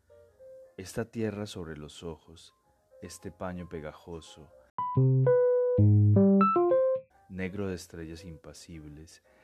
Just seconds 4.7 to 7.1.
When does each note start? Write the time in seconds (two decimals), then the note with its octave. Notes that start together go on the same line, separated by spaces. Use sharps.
4.78 B5
4.97 C3
5.27 B4
5.78 G#2
6.16 G3
6.41 E6
6.56 F4
6.71 C5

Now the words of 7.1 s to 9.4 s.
negro de estrellas impasibles,